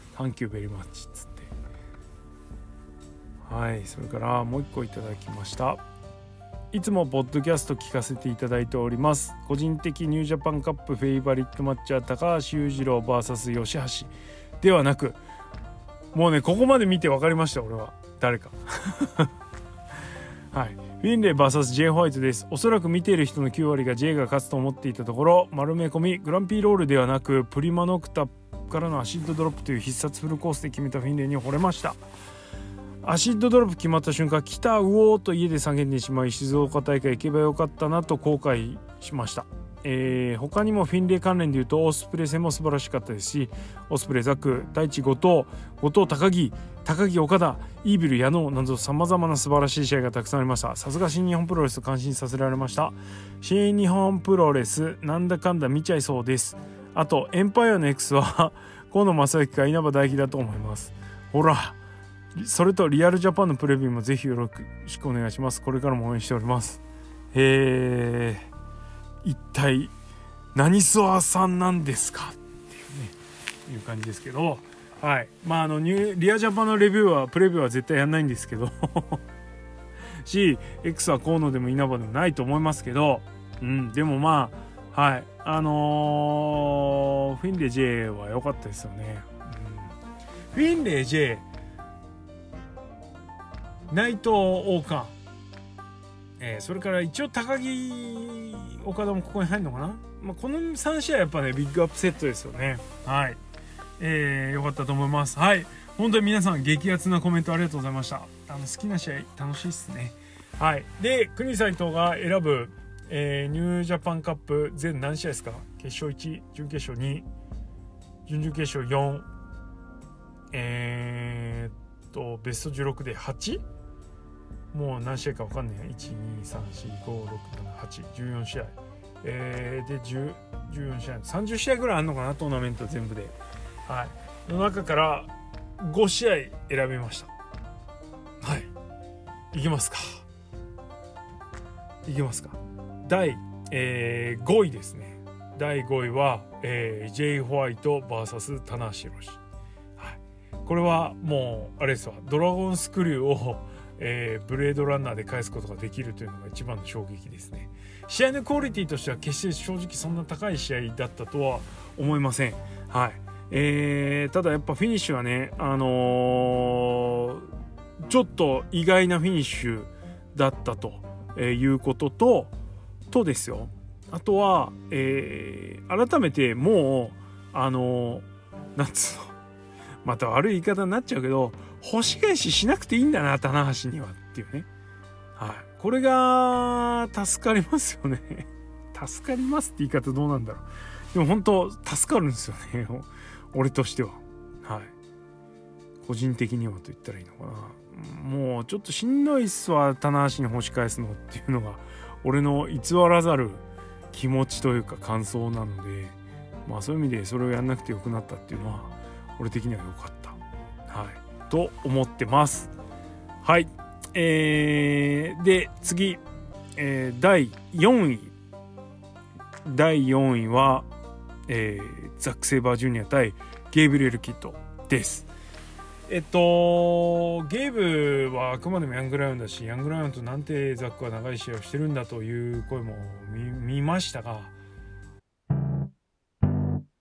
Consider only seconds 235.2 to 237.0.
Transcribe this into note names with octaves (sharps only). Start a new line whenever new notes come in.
D#2 C#3 E3 G3
F#2 D3 G3 B3